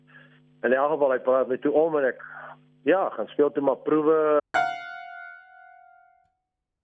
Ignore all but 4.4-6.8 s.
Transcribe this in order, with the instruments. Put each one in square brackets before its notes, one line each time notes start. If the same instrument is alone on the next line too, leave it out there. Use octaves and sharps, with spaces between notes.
[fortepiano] F5 F#5 F#6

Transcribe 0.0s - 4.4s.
in elk geval hy praat met toe om en ek ja gaan speel toe maar proewe